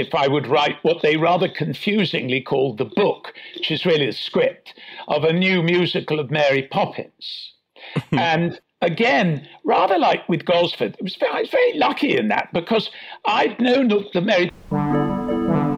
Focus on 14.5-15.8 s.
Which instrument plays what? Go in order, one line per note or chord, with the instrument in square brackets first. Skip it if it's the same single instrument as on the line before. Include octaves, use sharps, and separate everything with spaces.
[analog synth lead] D3 [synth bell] G3
[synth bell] B3 E4 A4 D5
G3
B3 E4 A4 D5
[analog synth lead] E3 [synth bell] G3
[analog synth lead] D3